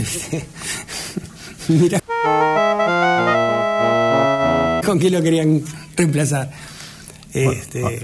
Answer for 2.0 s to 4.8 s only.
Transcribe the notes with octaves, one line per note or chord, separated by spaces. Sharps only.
A#4
D#3 A4
A#4
G#3 E5
E5
F3 F5
F#5
A#2 F5
D#5
E5
G#3
A#2
C#3
E2